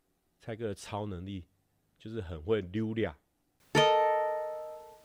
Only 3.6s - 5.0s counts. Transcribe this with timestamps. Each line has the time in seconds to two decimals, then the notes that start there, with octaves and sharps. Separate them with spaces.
3.75 A4 A#4 D#5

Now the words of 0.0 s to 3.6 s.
蔡哥的超能力就是很会溜达，